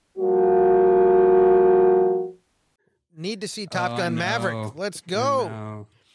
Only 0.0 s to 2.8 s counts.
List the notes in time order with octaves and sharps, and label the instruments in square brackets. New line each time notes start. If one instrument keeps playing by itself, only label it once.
[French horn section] F3 G3 A#3 F#4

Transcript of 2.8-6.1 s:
Need to see Top Oh, Gun no. Maverick. Let's go.